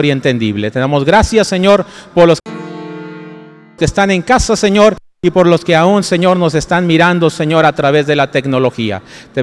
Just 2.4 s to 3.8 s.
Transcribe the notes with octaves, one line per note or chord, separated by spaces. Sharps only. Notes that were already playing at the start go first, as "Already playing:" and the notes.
D#3 F3 A3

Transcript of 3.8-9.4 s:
que están en casa, Señor, y por los que aún, Señor, nos están mirando, Señor, a través de la tecnología. Te